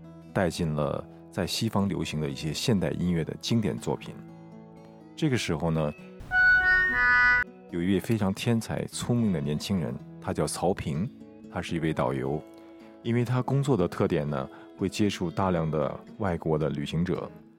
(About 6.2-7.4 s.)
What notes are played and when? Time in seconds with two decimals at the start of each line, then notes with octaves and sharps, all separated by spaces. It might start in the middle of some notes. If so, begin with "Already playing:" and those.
6.32 F#5
6.61 F#4
6.91 B3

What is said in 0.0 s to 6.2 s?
带进了在西方流行的一些现代音乐的经典作品。这个时候呢，